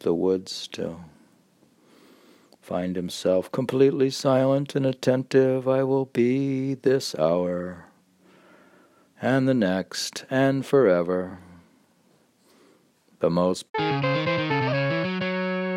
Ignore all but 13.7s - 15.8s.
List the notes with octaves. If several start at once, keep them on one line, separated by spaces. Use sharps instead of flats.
A4
D#3 G#4
C#3
C#3 C5
D#3
E3 C5
D#3
C#3 A4
C3
D#5
C#3 C#5
E3
F#3
F#3 C#5